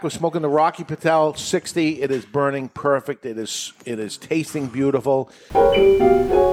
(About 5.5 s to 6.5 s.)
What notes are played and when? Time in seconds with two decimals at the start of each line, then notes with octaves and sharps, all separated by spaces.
5.55 G#4 A#4 B4 C#5 G5
5.72 G3 D7 F#7
5.99 B2 G4 F5
6.29 F#4 G#4 C#5 G#5